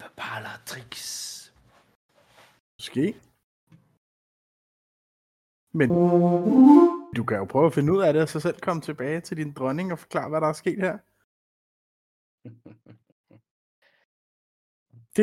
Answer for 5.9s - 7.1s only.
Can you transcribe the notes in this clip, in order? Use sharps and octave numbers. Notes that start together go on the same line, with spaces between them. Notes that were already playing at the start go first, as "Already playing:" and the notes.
Already playing: F3
A3
D4
C4
D4
F4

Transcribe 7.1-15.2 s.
du kan jo prøve at finde ud af det, og så selv komme tilbage til din dronning og forklare, hvad der er sket her. Det